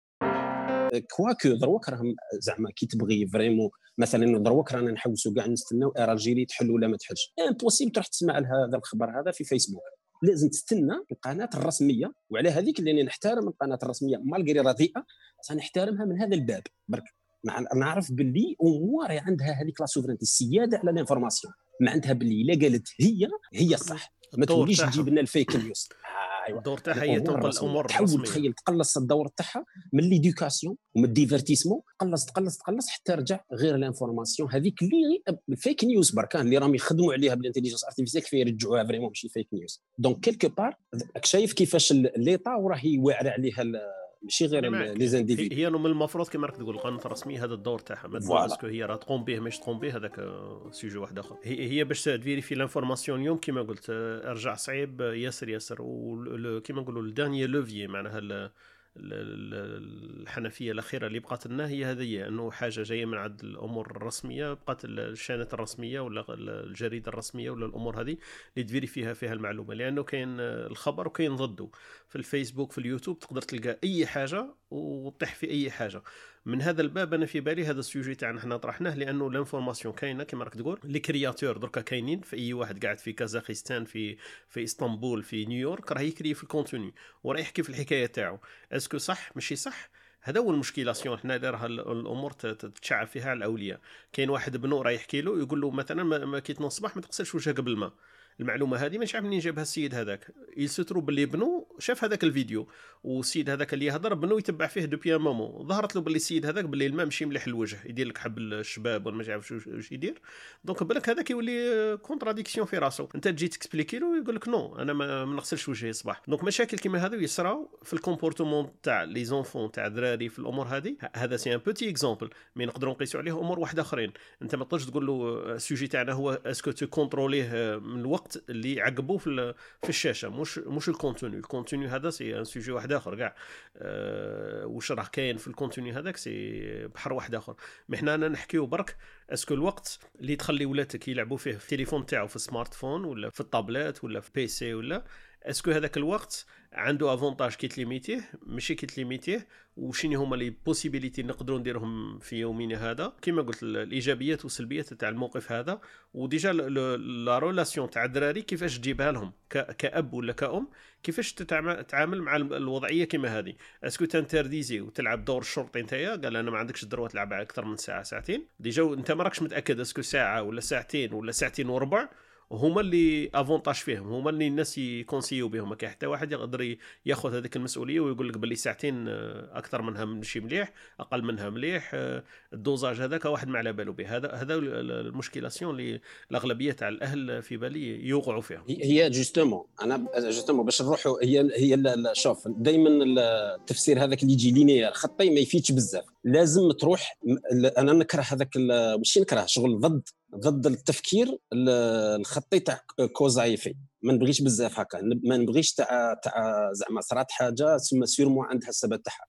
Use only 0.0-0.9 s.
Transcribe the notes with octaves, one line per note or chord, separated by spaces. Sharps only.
C2 C3 G3 A#3
C4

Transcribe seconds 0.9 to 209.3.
كواكو دروك راهم زعما كي تبغي vraiment مثلا دروك رانا نحوسوا كاع نستناو الجيري تحل ولا ما تحلش. impossible تروح تسمع هذا الخبر هذا في فيسبوك لازم تستنى القناة الرسمية وعلى هذيك اللي نحترم القناة الرسمية malgré رديئه سنحترمها من هذا الباب. برك نعرف باللي أمور عندها هذيك la souveraineté السيادة على ال information. معناتها باللي إلا قالت هي هي الصح. ما توليش تجيب لنا ال fake news. أيوه الدور تاعها هي تنقل الأمور تحاول تخيل تقلص الدور تاعها من l'éducation ومن ال divertissement تقلص تقلص تقلص حتى رجع غير ال information. هذيك اللي ال fake news بركان اللي راهم يخدموا عليها بال intelligence artificielle كيف يرجعوها vraiment ماشي fake news donc quelque part شايف كيفاش l'État وراهي واعرة عليها ماشي غير les individus هي من المفروض كما راك تقول القناه الرسميه هذا الدور تاعها. mais est-ce que هي راه تقوم به مش تقوم به هذاك sujet واحد آخر. هي, هي باش تفيريفي l'information اليوم كما قلت ارجع صعيب ياسر ياسر وكما نقولوا ال dernier levier معناها الحنفية الأخيرة اللي بقات لنا هي هذه أنه حاجة جاية من عند الأمور الرسمية بقات ال chaînات الرسمية ولا الجريدة الرسمية ولا الأمور هذه اللي تفيريفي فيها المعلومة لأنه كاين الخبر وكاين ضده. في الفيسبوك في اليوتيوب تقدر تلقى أي حاجة وتطيح في أي حاجة. من هذا الباب أنا في بالي هذا ال sujet تاعنا حنا طرحناه لأنه l'information كاينة كما راك تقول. les créateurs دركا كاينين في أي واحد قاعد في كازاخستان في في إسطنبول في نيويورك راه يكري في ال contenu وراه يحكي في الحكاية تاعو. est-ce que صح؟ ماشي صح. هذا هو المشكلاسيون. حنا اللي راه الأمور تتشعب فيها على الأولياء. كاين واحد بنو راه يحكي له يقول له مثلا ما كي تنوض الصباح ما تغسلش وجهك بالماء. المعلومة هذه مش عارف منين جابها السيد هذاك. يسترو باللي بنو شاف هذاك الفيديو والسيد هذاك اللي يهضر بنو يتبع فيه دوبيا مامو. ظهرت له باللي السيد هذاك باللي الماء ماشي مليح الوجه يدير لك حب الشباب ولا ما عارف واش يدير. donc بالك هذاك يولي contradiction في راسو. انت تجي تكسبليكي له يقول لك non أنا ما نغسلش وجهي الصباح donc مشاكل كيما هذو يصراو في ال comportement تاع les enfants تاع الدراري في الأمور هذه. هذا c'est un petit exemple mais نقدروا نقيسوا عليه أمور واحد أخرين. أنت ما تقدرش تقول له ال sujet تاعنا هو est-ce que tu contrôlais من الوقت؟ اللي يحبوا في في الشاشة مش مش ال contenu ال contenu هذا c'est un sujet واحد آخر كاع. أه واش راه كاين في ال contenu هذاك c'est بحر واحد آخر. mais حنا نحكيو برك est-ce que الوقت اللي تخلي ولادك يلعبوا فيه في التليفون تاعو في ال smartphone ولا في الطابلات ولا في PC ولا est-ce que هذاك الوقت عنده avantage كي تليميتيه ماشي كي تليميتيه وشنو هما les possibilités نقدروا نديرهم في يومنا هذا؟ كما قلت الإيجابيات والسلبيات تاع الموقف هذا و déjà la relation تاع الدراري كيفاش تجيبها لهم كأب ولا كأم كيفاش تتعامل مع الوضعية كما هذه؟ est-ce que تنترديزي وتلعب دور الشرطي نتايا؟ قال أنا ما عندكش ال droit تلعب أكثر من ساعة ساعتين. déjà أنت ما راكش متأكد est-ce que ساعة ولا ساعتين ولا ساعتين وربع؟ هما اللي avantage فيهم هما اللي الناس يكونسيو بهم. ما كاين حتى واحد يقدر ياخذ هذيك المسؤولية ويقول لك باللي ساعتين آه، أكثر منها ماشي مليح أقل منها مليح آه، ال dosage هذاك واحد ما على باله به. هذا هذا المشكلاسيون اللي الأغلبية تاع الأهل في بالي يوقعوا فيها. هي justement أنا justement باش نروحوا هي هي شوف دائما التفسير هذاك اللي يجي linéaire خطي ما يفيدش بزاف. لازم تروح أنا نكره هذاك ماشي نكره شغل ضد ضد التفكير الخطي تاع cause à effet ما نبغيش بزاف هكا. ما نبغيش تاع تاع زعما صرات حاجة ثم sûrement عندها السبب تاعها.